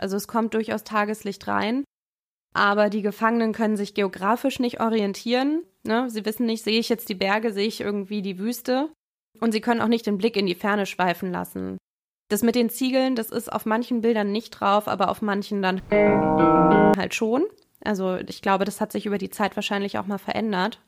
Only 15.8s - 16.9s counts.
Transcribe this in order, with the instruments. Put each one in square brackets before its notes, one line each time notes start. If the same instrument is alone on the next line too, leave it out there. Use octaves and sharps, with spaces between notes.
[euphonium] D#3 [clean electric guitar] G#3
[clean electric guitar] C2
C2
E3
F2
G#3